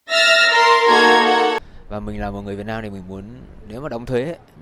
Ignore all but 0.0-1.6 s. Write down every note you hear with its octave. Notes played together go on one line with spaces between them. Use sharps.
E5 E6 F6 A6 A#6
A#4 C6
A#3 D#4 F#4 A4 A#5 G#6
A4 F#5